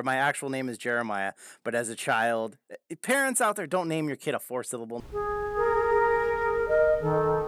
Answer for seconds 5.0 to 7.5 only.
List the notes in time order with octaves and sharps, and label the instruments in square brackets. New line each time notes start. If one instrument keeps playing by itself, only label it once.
[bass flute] G#4
[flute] A#4
[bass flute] G#4
[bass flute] A#4 [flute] D#5
[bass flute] D#3 [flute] A4